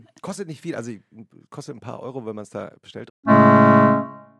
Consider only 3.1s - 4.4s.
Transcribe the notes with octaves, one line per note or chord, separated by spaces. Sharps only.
A2 C#3 G#3 A3 C#4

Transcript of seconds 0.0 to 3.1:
Kostet nicht viel, also kostet ein paar Euro, wenn man es da bestellt.